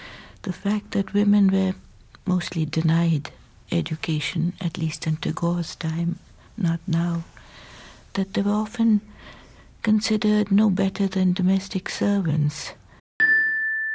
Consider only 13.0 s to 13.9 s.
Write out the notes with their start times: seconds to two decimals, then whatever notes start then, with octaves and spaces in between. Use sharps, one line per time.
13.20 A6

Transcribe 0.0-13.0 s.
The fact that women were mostly denied education, at least in Tagore's time, not now, that they were often considered no better than domestic servants,